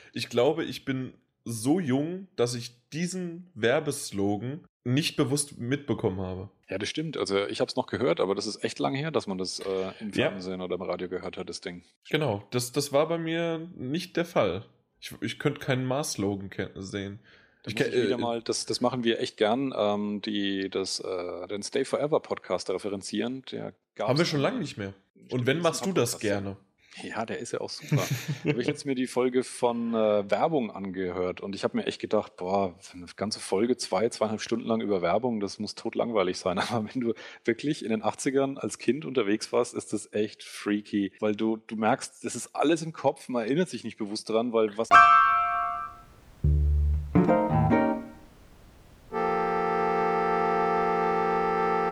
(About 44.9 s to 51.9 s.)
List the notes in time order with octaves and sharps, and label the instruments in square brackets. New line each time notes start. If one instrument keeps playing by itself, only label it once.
[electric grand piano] F5 C#6 D6 E6 G6
[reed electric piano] D2
[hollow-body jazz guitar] D3 F3 F#3
A3 D#4 A#4 C5 F5
D#2 A2
A#3 C#4 D#4 G4 A#4 C#5
[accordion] F3 A#3 G4 A4